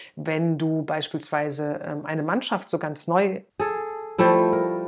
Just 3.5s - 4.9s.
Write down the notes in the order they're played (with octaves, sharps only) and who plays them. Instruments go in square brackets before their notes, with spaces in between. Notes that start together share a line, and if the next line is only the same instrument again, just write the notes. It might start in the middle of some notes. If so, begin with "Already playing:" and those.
[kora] G#4 A4
F3 G3 A3 E4
A#4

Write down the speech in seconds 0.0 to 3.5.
wenn du beispielsweise ähm, eine Mannschaft so ganz neu